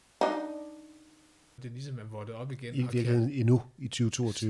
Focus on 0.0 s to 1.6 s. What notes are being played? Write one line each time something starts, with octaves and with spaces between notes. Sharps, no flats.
D4 D#4